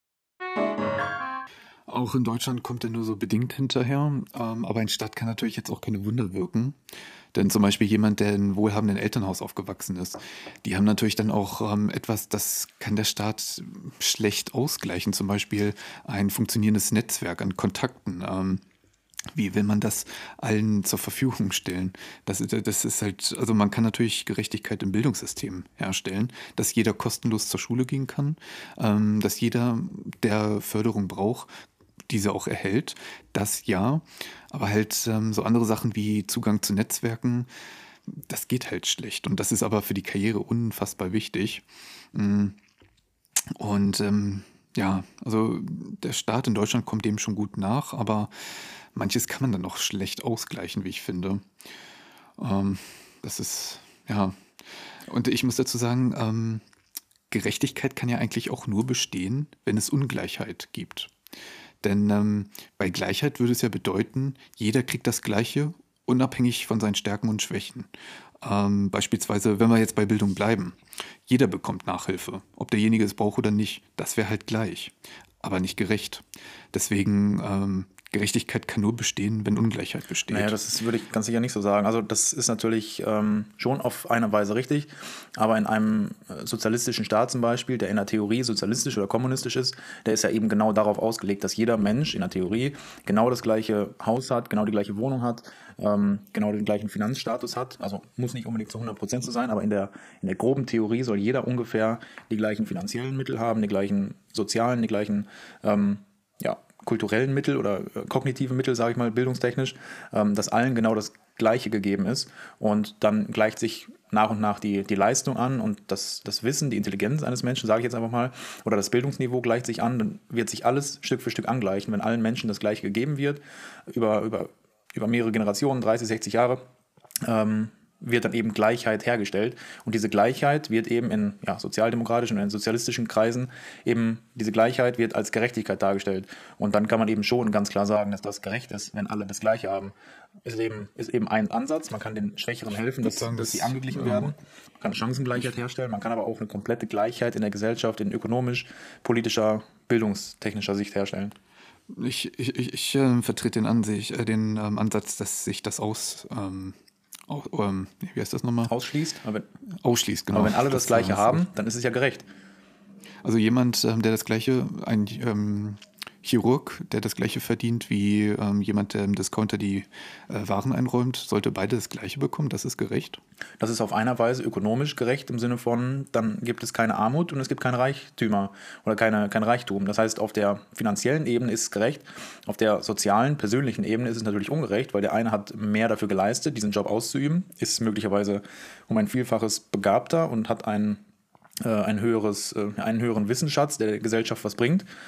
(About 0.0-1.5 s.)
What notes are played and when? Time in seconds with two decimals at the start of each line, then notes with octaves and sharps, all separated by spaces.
0.41 F#4
0.56 G#3 D4 E4
0.78 F#1 G#2 C#5
0.98 F5 C#6 G6 G#6
1.19 C4